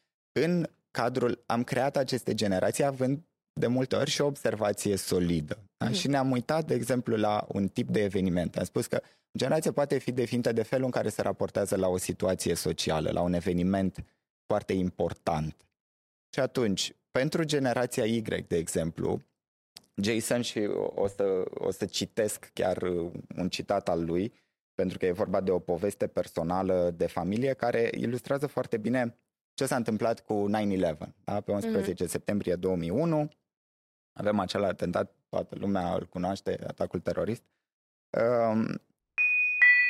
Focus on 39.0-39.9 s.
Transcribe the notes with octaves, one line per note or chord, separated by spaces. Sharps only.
D#7
B6